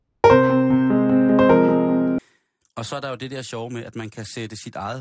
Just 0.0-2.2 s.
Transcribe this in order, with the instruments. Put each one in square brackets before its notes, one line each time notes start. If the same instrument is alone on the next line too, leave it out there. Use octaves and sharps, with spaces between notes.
[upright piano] A#4
[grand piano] C3 [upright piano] C5
[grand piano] C4
C3
G#3
C4
G#3
[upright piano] C5
[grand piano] F3 [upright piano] A#4
[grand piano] G#3
C4